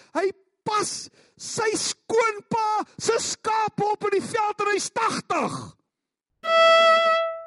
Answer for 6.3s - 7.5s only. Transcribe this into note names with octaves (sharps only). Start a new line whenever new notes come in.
E5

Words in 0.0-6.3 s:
Hy pas sy skoonpa se skape op in die veld en hy's 80.